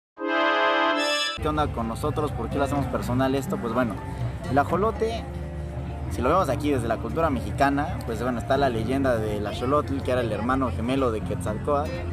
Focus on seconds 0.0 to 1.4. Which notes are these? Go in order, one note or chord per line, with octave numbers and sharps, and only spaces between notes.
D4 E4 G#4 C5
D5 E6 G#6 A6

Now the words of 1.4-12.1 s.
¿Qué onda con nosotros? ¿Por qué lo hacemos personal esto? Pues bueno, el ajolote, si lo vemos aquí desde la cultura mexicana, pues bueno, está la leyenda del axolotl, que era el hermano gemelo de Quetzalcóatl,